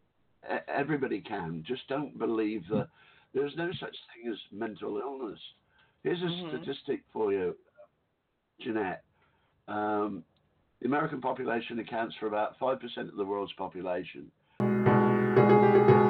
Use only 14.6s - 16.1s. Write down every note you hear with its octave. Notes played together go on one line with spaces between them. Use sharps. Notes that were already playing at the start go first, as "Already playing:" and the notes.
Already playing: C2 B2 G#3 G#4
C2 B2 G#3
C2 B2 G#3 G#4
G#4
G4
G#4
B2 G#3 G#4